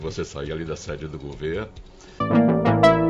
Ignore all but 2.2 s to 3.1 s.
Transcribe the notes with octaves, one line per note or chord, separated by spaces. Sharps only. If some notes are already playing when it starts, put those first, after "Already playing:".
Already playing: A1 D5
A2 E3 A#3
A1
A2 E3 A#3
A1 E4 E5